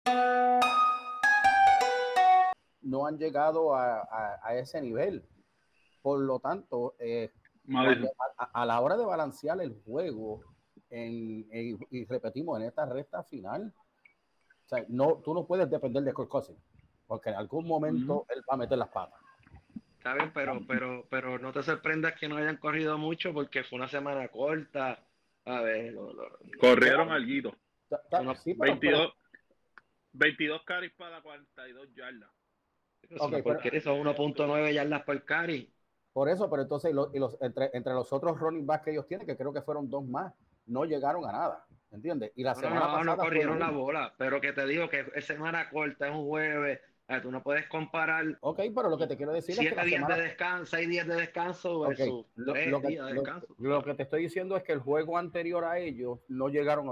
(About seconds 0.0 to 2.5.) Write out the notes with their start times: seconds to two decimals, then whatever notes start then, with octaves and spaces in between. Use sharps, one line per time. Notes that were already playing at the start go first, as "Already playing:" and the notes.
0.06 B3
0.62 D#6
1.23 G#5
1.44 G5
1.67 F#5
1.81 B4
2.16 F#4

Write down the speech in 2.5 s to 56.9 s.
no han llegado a, a, ese nivel. Por lo tanto, eh, a, la hora de balancear el juego, en, y repetimos, en esta recta final, o sea, no, tú no puedes depender de Kirk Cousins, porque en algún momento él va a meter las patas. Está bien, pero, pero, pero no te sorprendas que no hayan corrido mucho porque fue una semana corta. A ver, corrieron al guito. 22, 22 carries para 42 yardas. Okay, porque son 1.9 yardas por carry. Por eso, pero entonces y los, entre, entre los otros running backs que ellos tienen, que creo que fueron dos más, no llegaron a nada, ¿entiendes? Y la semana no, no, corrieron la bola, pero que te digo que es semana corta, es un jueves, tú no puedes comparar. Ok, pero lo que te quiero decir es que. Siete días de descanso, seis días de descanso versus lo, que, días de descanso. Lo, que te estoy diciendo es que el juego anterior a ellos no llegaron a